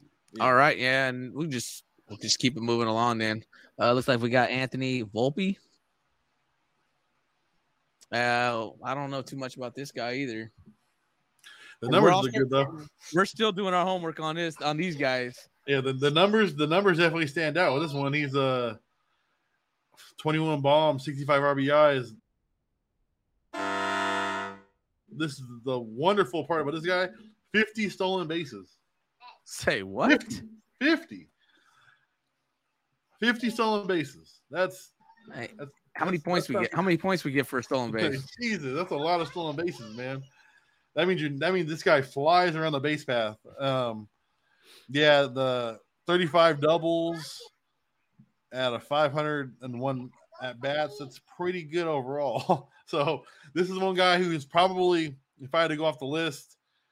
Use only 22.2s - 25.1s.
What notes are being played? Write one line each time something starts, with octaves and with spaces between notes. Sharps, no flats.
G2 D4 E4 F4 B4 A#5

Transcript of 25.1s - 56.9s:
This is the wonderful part about this guy: 50 stolen bases. Say what? 50. 50 stolen bases. That's Hey, That's- how many that's- points we get? How many points we get for a stolen base? Jesus, that's a lot of stolen bases, man. That means you that means this guy flies around the base path. Um yeah, the 35 doubles at a 501 at bats, that's pretty good overall. So this is one guy who is probably, if I had to go off the list,